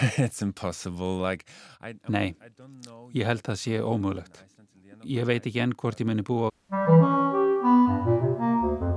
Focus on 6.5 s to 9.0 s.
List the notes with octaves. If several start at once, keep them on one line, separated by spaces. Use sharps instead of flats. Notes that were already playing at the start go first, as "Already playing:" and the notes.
G3
E3
C#4
G4
B3
G2
A#2
C3
A#3
D2
F2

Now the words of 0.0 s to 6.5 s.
it's impossible. Like, I, Nei, ég held það sé ómögulegt. Ég veit ekki enn hvort ég muni búa